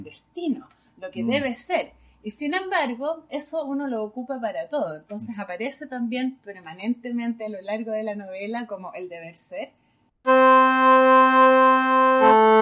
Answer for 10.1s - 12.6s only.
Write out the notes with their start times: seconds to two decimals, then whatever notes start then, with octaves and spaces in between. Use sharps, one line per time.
10.27 C4 C5
12.21 A3 A4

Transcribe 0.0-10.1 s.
destino, lo que mm. debe ser. Y sin embargo, eso uno lo ocupa para todo. Entonces aparece también permanentemente a lo largo de la novela como el deber ser,